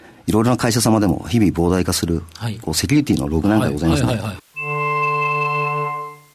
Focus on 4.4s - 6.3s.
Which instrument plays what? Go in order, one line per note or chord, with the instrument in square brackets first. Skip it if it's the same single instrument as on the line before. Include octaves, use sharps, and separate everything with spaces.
[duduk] D3 [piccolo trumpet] C6 [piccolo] E7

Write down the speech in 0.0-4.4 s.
いろいろな会社様でも日々膨大化する、はい、こうセキュリティのログなんかございますね。